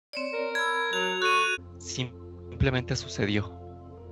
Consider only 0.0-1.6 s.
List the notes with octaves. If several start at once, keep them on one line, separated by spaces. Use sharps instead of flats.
C4 C#5 D5
A#4
B5 E6 G#6
F#3 F#4 F7
F#4 A4 F#6 D#7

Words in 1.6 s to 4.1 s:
Simplemente sucedió.